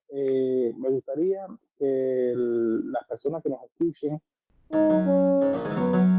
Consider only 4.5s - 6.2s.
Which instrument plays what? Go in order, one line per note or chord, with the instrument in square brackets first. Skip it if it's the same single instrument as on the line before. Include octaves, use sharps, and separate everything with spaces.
[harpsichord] G#2 [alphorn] D#4
[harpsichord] F#2
[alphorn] C#4
[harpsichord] G#2
A#1 A#2
G#2 G#3
E3
[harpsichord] F#2 F#3 [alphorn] B3
[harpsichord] F#2 F#3